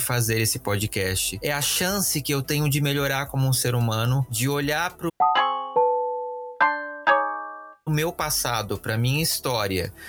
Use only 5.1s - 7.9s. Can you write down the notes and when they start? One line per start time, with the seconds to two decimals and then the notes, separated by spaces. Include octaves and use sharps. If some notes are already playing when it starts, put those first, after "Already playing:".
5.20 F#5 A5 D#6
5.35 C4 G#4 C#6 F#7
5.76 B4 A5
6.61 D4 C6 G6
7.07 D#4 G#4 C#5 D6 G6